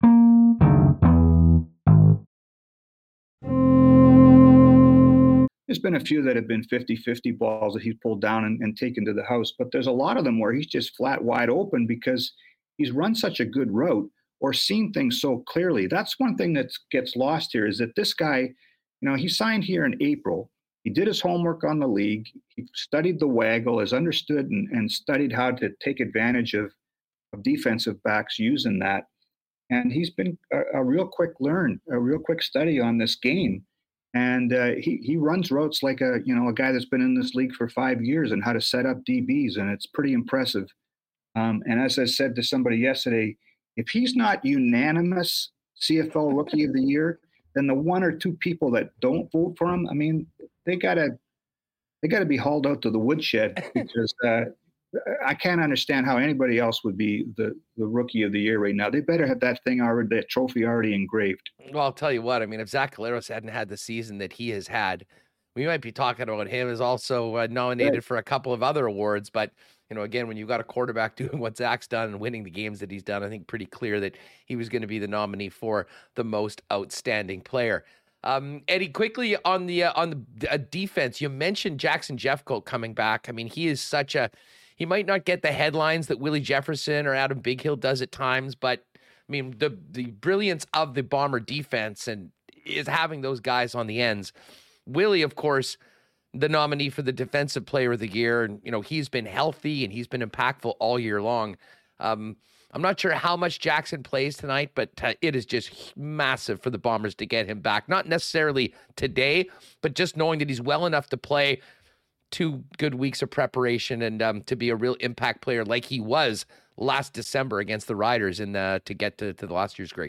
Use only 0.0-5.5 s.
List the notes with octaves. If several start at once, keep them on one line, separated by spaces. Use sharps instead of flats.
A#3
F#1 D2 D#3
E2 B3
G#1
F1 C4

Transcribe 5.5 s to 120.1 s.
There's been a few that have been 50 50 balls that he's pulled down and, and taken to the house, but there's a lot of them where he's just flat wide open because he's run such a good route or seen things so clearly. That's one thing that gets lost here is that this guy, you know, he signed here in April. He did his homework on the league. He studied the waggle, has understood and, and studied how to take advantage of, of defensive backs using that. And he's been a, a real quick learn, a real quick study on this game. And uh, he, he runs routes like a you know a guy that's been in this league for five years and how to set up DBs, and it's pretty impressive. Um, and as I said to somebody yesterday, if he's not unanimous CFL Rookie of the Year, then the one or two people that don't vote for him, I mean, they gotta they gotta be hauled out to the woodshed because uh, I can't understand how anybody else would be the the Rookie of the Year right now. They better have that thing already, that trophy already engraved. Well, I'll tell you what. I mean, if Zach Collaros hadn't had the season that he has had, we might be talking about him as also uh, nominated right. for a couple of other awards, but you know, again, when you've got a quarterback doing what Zach's done and winning the games that he's done, I think pretty clear that he was going to be the nominee for the most outstanding player. Um, Eddie, quickly on the uh, on the uh, defense, you mentioned Jackson Jeffcoat coming back. I mean, he is such a he might not get the headlines that Willie Jefferson or Adam Bighill does at times, but I mean the the brilliance of the Bomber defense and is having those guys on the ends. Willie, of course, the nominee for the defensive player of the year. And, you know, he's been healthy and he's been impactful all year long. Um, I'm not sure how much Jackson plays tonight, but it is just massive for the Bombers to get him back. Not necessarily today, but just knowing that he's well enough to play two good weeks of preparation and um, to be a real impact player like he was last December against the Riders in the to get to, to the last year's Grey